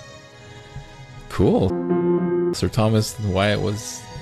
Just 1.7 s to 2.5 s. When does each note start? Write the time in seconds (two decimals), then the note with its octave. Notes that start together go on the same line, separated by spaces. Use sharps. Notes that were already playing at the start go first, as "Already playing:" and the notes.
Already playing: F3 C4
1.90 F3
2.18 F3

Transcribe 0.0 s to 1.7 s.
Cool.